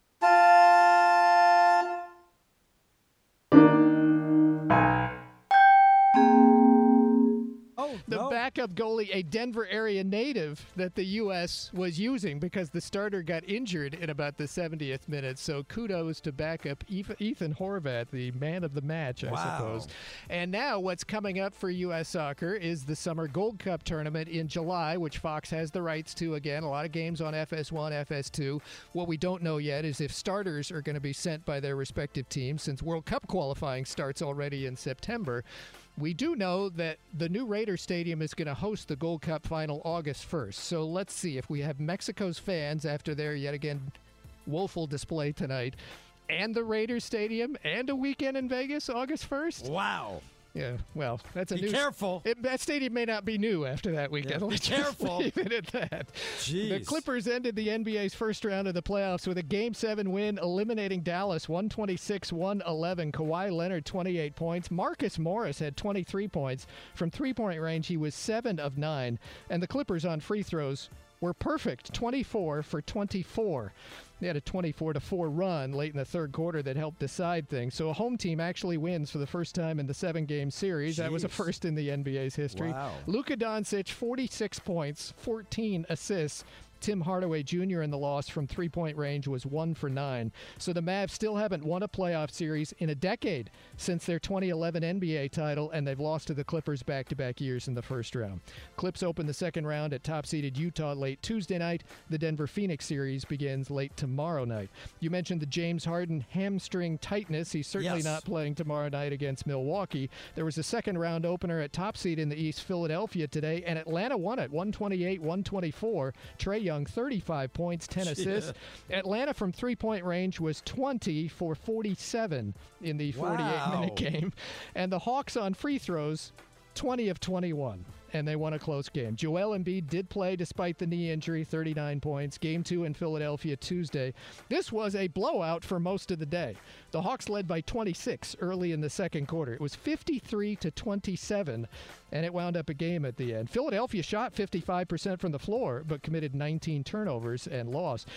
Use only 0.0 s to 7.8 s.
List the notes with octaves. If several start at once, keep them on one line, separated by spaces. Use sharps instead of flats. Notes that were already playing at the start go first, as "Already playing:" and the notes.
F4 A5
D#3 A#3 D4 D5
B1 G#5
G5 G6
A#3 C4 G#4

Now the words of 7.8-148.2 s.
No, The no. backup goalie, a Denver area native that the U.S. was using because the starter got injured in about the 70th minute. So kudos to backup Eth- Ethan Horvath, the man of the match, I Wow. suppose. And now what's coming up for U.S. soccer is the Summer Gold Cup tournament in July, which Fox has the rights to again. A lot of games on FS1, FS2. What we don't know yet is if starters are going to be sent by their respective teams since World Cup qualifying starts already in September. We do know that the new Raider Stadium is going to host the Gold Cup final August 1st. So let's see if we have Mexico's fans after their yet again woeful display tonight and the Raiders Stadium and a weekend in Vegas August 1st. Wow. Yeah, well, that's a Be new. careful. It, that stadium may not be new after that weekend. Yeah, be Let's careful. leave it at that. Jeez. The Clippers ended the NBA's first round of the playoffs with a Game 7 win, eliminating Dallas 126 111. Kawhi Leonard, 28 points. Marcus Morris had 23 points. From three point range, he was 7 of 9. And the Clippers on free throws were perfect 24 for 24. They had a 24 to 4 run late in the third quarter that helped decide things. So a home team actually wins for the first time in the seven game series. That was a first in the NBA's history. Wow. Luka Doncic, 46 points, 14 assists. Tim Hardaway Jr. in the loss from three point range was one for nine. So the Mavs still haven't won a playoff series in a decade since their 2011 NBA title, and they've lost to the Clippers back to back years in the first round. Clips open the second round at top seeded Utah late Tuesday night. The Denver Phoenix series begins late tomorrow night. You mentioned the James Harden hamstring tightness. He's certainly Yes. not playing tomorrow night against Milwaukee. There was a second round opener at top seed in the East, Philadelphia today, and Atlanta won it 128 124. Trae Young, 35 points, 10 assists. Atlanta from three point range was 20 for 47 in the 48 Wow. minute game. And the Hawks on free throws, 20 of 21, and they won a close game. Joel Embiid did play despite the knee injury, 39 points. Game two in Philadelphia Tuesday. This was a blowout for most of the day. The Hawks led by 26 early in the second quarter. It was 53 to 27, and it wound up a game at the end. Philadelphia shot 55% from the floor, but committed 19 turnovers and lost.